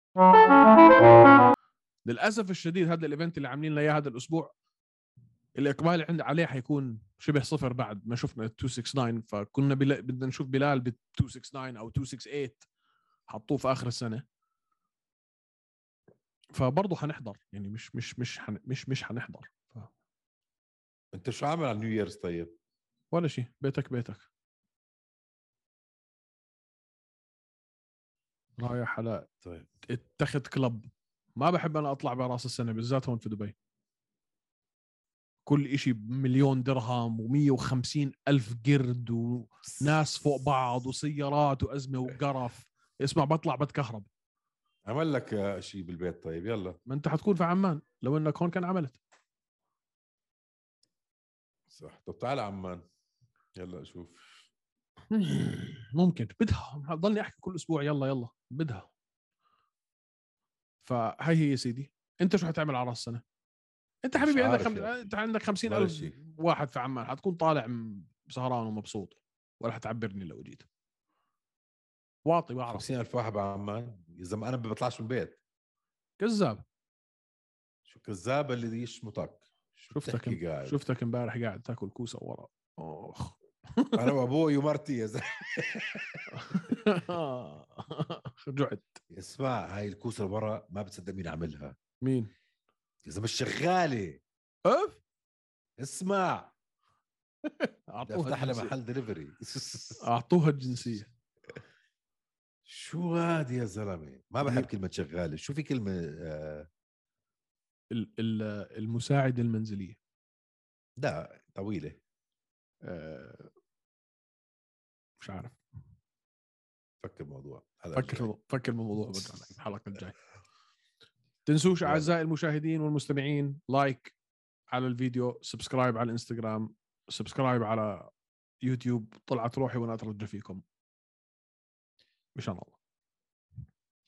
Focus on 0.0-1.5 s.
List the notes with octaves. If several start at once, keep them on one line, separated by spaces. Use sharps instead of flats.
F#3
A4
C#4
A3
E4
C5
A#2
C#4
B3